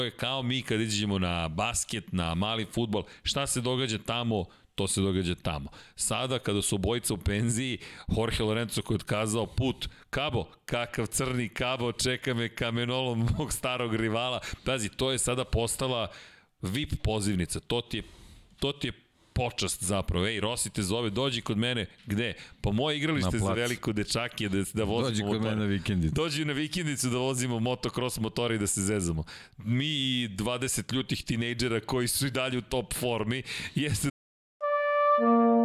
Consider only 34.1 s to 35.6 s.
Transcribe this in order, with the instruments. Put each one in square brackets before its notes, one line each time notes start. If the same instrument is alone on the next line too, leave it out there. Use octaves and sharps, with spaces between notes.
[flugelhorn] D5
[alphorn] A#3